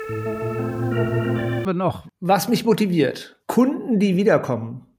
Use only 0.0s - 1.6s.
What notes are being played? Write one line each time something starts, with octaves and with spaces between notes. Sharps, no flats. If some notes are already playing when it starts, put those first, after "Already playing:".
Already playing: A4
A2
A3
A#2
C4
A#2
A3 A#4
A#2
A#4
C4
D5
A#2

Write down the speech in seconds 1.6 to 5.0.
wir noch? Was mich motiviert. Kunden, die wiederkommen.